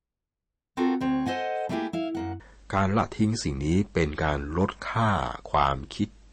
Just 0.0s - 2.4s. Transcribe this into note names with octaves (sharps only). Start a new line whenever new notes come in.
C4 F4 F#4 A4 A#4 F#5
D2 C4 C#5
A4 C5 D#5 F#5 G#5
G3 A3 A#3 E4 G4 G#4
E4 F5
F#2 A#3 F#5